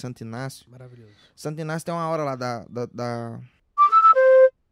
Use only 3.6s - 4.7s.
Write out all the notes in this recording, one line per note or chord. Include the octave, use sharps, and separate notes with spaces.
D6
E6
E6
C5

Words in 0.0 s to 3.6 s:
Santo Inácio. Maravilhoso. Santo Inácio tem uma hora lá da, da, da-